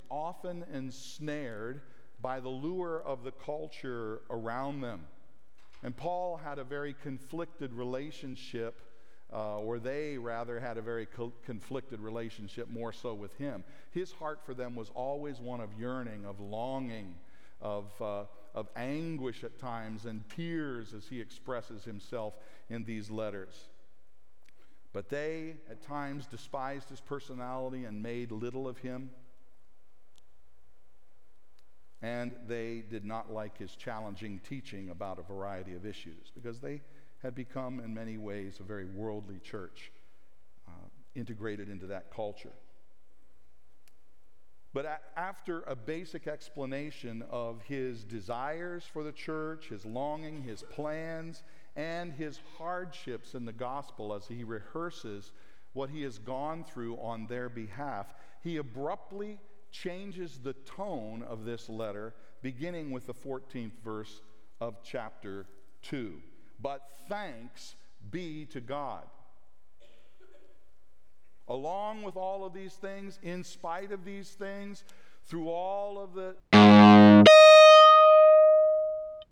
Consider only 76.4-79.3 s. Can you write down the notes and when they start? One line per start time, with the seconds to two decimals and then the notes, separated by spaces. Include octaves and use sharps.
76.54 G#2
77.27 D#5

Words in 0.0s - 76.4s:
often ensnared by the lure of the culture around them. And Paul had a very conflicted relationship, uh, or they rather had a very co- conflicted relationship more so with him. His heart for them was always one of yearning, of longing, of, uh, of anguish at times, and tears as he expresses himself in these letters. But they at times despised his personality and made little of him. And they did not like his challenging teaching about a variety of issues because they had become, in many ways, a very worldly church uh, integrated into that culture. But after a basic explanation of his desires for the church, his longing, his plans, and his hardships in the gospel as he rehearses what he has gone through on their behalf, he abruptly changes the tone of this letter, beginning with the 14th verse of chapter 2. But thanks be to God Along with all of these things, in spite of these things, through all of the,